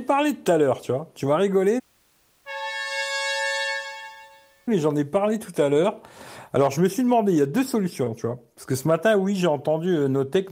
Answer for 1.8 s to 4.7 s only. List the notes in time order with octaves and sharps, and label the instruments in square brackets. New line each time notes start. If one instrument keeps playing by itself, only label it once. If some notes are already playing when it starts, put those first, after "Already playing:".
[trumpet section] C#5 A5